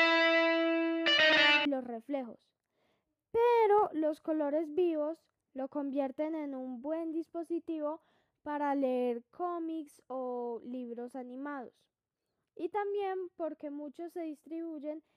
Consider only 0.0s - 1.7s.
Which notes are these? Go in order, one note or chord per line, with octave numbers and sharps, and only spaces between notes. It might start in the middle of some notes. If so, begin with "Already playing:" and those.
Already playing: E4 E5
D5
D#4 D#5
D#5
D4 D5